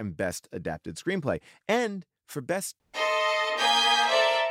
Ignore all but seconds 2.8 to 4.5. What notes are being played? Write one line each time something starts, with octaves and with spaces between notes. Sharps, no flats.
A4 D#5 C6
A#3 G#5 D#6 G6 G#6 B6
A4 A#4 C5 D5 E5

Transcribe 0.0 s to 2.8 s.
and Best Adapted Screenplay. And for Best